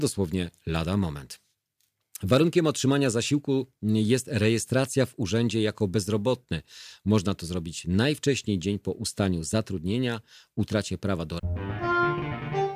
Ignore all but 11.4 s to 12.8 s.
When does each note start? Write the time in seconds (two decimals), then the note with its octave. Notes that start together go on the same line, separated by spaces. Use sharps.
11.43 F2
11.56 G2
11.69 G#2
11.82 A#2 F4
12.03 D3
12.17 D#3
12.22 D3
12.31 A#2
12.41 D3
12.51 D3
12.54 G4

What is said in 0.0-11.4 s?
dosłownie lada moment. Warunkiem otrzymania zasiłku jest rejestracja w urzędzie jako bezrobotny. Można to zrobić najwcześniej dzień po ustaniu zatrudnienia, utracie prawa do